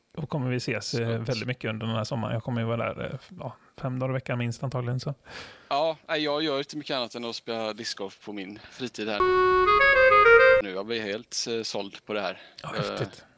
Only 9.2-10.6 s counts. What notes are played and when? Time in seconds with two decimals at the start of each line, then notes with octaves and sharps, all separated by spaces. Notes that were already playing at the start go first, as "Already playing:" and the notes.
Already playing: F#4
9.66 G#4
9.80 C#5
9.95 C5
10.10 G#4
10.25 A#4
10.39 C5